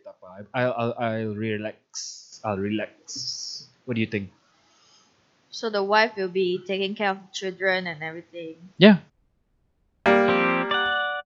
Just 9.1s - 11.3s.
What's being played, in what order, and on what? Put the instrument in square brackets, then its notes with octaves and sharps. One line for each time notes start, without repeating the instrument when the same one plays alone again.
[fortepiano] G3 A#3
[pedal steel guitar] F3 C4 G4
D5 F#5